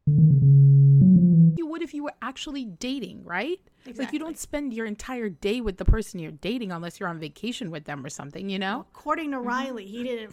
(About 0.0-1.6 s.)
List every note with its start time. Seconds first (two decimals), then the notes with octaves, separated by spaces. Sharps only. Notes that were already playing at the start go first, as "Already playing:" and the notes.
0.07 D3
0.18 D#3
0.31 C#3
0.42 C#3
1.01 F#3
1.16 F3
1.33 E3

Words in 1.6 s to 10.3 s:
you would if you were actually dating, right? Exactly. Like you don't spend your entire day with the person you're dating unless you're on vacation with them or something, you know? According to mm-hmm. Riley, he didn't